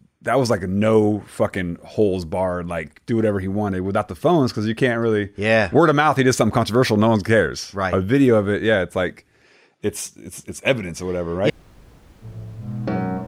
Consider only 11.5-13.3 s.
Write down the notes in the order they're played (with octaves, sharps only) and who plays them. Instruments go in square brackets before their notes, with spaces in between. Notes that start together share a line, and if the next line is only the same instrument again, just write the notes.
[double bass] A#1 A2
G#2 B2
[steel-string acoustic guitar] F#2